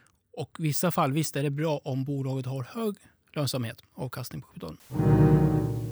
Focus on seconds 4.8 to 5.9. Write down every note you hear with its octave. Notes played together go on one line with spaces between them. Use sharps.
C2 A#2 D3 D#3 F#3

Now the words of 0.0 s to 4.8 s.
Och i vissa fall, visst är det bra om bolaget har hög lönsamhet, avkastning på kapital.